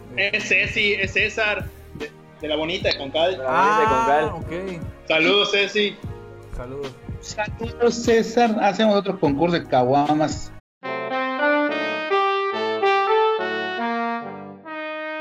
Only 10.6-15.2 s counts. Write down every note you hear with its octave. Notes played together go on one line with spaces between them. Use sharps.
C3 F#3 A3 C4
C4
D4
A#2 F#3 A3 D#4
G4
A2 A3 A4
G4
A4
A2 F#3 A3 F#4
A#3
G2 D3 G3
D#4